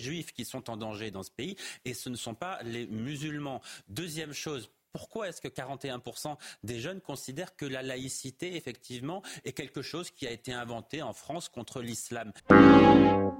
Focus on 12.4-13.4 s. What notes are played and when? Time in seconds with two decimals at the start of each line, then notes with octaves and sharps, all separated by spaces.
12.50 A1 G2 C4 C#4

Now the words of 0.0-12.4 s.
Juifs qui sont en danger dans ce pays et ce ne sont pas les musulmans. Deuxième chose, pourquoi est-ce que 41% des jeunes considèrent que la laïcité, effectivement, est quelque chose qui a été inventé en France contre l'islam?